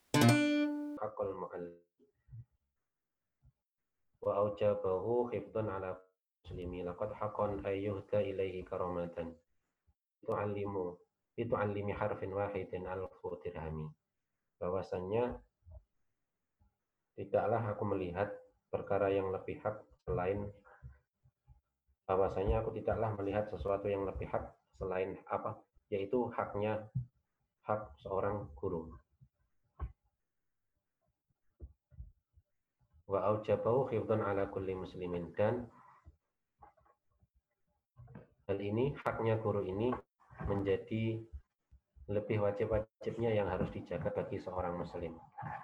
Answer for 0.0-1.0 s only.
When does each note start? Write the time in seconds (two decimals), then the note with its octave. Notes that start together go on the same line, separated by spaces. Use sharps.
0.14 D3
0.21 A#2
0.29 D4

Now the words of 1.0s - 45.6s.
haqqal mu'allim wa aujabahu hifdhan ala muslimi laqad haqqan ayyuhda ilaihi karamatan. Tu'allimu alimi harfin wahidin alfu dirhami. Bahwasannya tidaklah aku melihat perkara yang lebih hak selain bahwasanya aku tidaklah melihat sesuatu yang lebih hak selain apa? Yaitu haknya hak seorang guru wa aujabahu khifdan ala kulli muslimin dan hal ini haknya guru ini menjadi lebih wajib-wajibnya yang harus dijaga bagi seorang muslim.